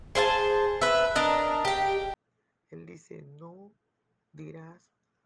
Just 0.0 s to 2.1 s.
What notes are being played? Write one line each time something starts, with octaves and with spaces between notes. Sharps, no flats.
G#4 C5 E5 A5
B4 E5
D4 A#4 D#5
G4 G5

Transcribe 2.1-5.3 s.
Él dice, no dirás